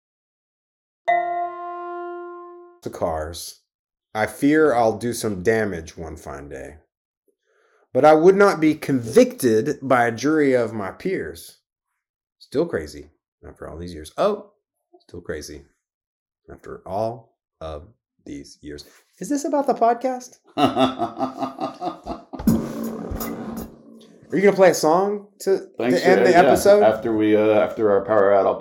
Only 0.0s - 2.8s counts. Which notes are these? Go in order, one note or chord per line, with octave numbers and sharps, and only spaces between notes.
F4 E5 F5